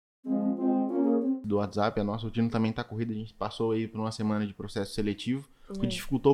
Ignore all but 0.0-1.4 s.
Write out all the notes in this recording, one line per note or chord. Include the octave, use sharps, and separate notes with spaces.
F3 G#3 C4
C4
G#3 C4 F4
A#3 C#4 F4
G#4
C4